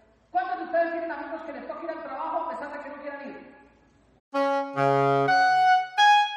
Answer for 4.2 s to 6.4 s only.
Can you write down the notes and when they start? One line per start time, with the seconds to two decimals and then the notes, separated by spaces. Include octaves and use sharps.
4.33 C#4
4.77 C#3
5.28 F#5
5.98 G#5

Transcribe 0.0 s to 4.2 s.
¿Cuántos de ustedes tienen amigos que les toca ir al trabajo a pesar de que no quieran ir?